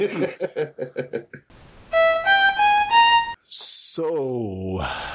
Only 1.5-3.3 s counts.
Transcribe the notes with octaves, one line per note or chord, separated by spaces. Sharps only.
E5
G5
G#5
A#5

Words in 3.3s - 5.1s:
so,